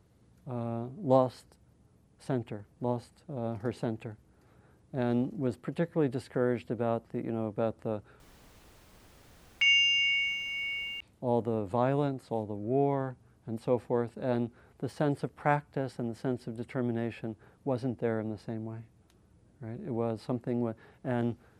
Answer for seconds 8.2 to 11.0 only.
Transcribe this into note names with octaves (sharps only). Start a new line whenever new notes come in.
C#7 F7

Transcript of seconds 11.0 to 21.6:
all the violence, all the war, and so forth, and the sense of practice and the sense of determination wasn't there in the same way, right? It was something, and